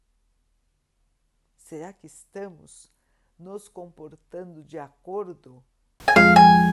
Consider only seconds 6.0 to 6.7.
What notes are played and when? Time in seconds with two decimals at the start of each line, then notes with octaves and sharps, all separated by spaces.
6.08 G#5
6.16 F2 F3 G#3 F5
6.36 G#5